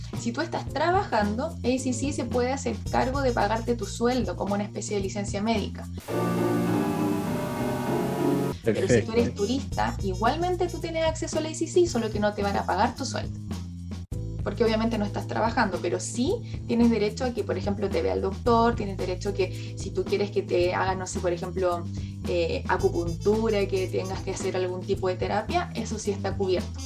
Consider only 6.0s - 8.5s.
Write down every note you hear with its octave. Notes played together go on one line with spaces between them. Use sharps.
A#2 F3 A#3 D4 F#4
A#2 F3 A#3 D4 F#4
A2 E3 G3
A2 E3 G3
C2 B2 G#3
C2 B2 G#3
C#3 F#3 A3 C#4 F4
C#3 F#3 A3 C#4 F4